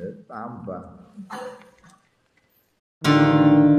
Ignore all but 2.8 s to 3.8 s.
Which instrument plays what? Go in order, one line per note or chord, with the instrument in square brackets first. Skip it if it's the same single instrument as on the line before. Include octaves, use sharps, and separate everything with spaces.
[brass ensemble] A1 D#3 [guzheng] D3 F4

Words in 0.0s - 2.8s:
Tambah.